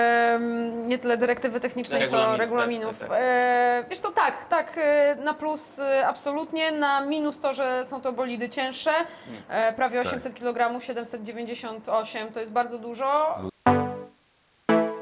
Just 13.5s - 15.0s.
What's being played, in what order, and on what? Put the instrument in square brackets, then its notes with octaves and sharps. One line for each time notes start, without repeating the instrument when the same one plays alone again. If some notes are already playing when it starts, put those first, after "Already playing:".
[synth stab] G2 D3 B3
E3 A3 E4